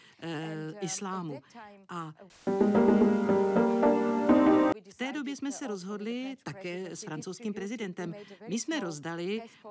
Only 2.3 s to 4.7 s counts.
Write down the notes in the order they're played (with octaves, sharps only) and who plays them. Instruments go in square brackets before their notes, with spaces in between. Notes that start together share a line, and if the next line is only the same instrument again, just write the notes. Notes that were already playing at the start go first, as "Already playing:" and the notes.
[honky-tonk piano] G3
G#3
G3 A#3
G#3
G#3
G3
G3 A#3
A#3 D4
C4 D#4
D#4 G4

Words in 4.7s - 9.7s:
v té době jsme se rozhodli také s francouzským prezidentem. My jsme rozdali,